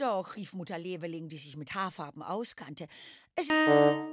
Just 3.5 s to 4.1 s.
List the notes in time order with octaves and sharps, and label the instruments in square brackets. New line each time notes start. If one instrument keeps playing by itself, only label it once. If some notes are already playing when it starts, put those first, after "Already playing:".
Already playing: [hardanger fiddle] D#4
[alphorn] D3